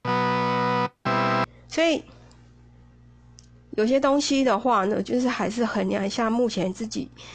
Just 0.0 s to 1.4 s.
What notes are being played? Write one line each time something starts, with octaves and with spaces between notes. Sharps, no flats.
B2 F#3 B3
B2 G3 C4 E4